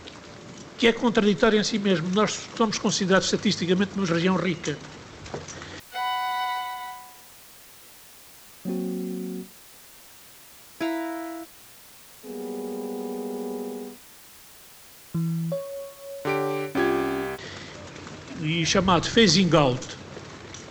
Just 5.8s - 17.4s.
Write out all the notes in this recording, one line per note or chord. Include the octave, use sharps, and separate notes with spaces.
F#5 B5
F#3 A#3 C4 F#4
E4 B4 F5 A#5
F#3 G3 A#3 B3 G#4
E3
C#5
D3 G4 D7
C2 C#4 F4 G4 G#6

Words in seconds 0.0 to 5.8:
que é contraditório em si mesmo. Nós somos considerados estatisticamente uma região rica